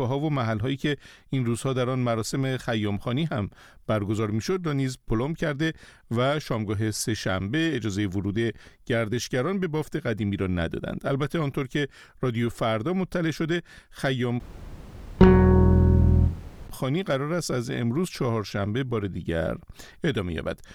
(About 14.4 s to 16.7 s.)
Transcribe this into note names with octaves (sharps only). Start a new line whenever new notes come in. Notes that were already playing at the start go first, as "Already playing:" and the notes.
E1 D#2 F#3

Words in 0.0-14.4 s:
ها و محل هایی که این روزها در آن مراسم خیامخانی هم برگزار می‌شد را نیز پلم کرده و شامگاه سه شنبه اجازه ورود گردشگران به بافت قدیمی را ندادند. البته آنطور که رادیو فردا مطلع شده خیام